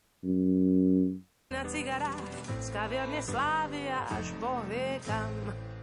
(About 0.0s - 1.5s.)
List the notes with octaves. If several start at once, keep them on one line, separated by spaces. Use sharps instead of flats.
F#2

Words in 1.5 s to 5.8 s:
na cigarách. Z kaviarne Slávia až Boh vie kam.